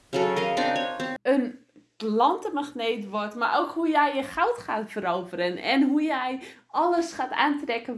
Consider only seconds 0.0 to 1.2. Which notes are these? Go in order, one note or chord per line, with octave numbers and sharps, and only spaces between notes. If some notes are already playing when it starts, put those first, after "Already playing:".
C#3 F#3 A4
A#4 D#5 F5
C4 D4 D#4 D5
C#5
C4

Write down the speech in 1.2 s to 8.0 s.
een klantenmagneet wordt, maar ook hoe jij je goud gaat veroveren en hoe jij alles gaat aantrekken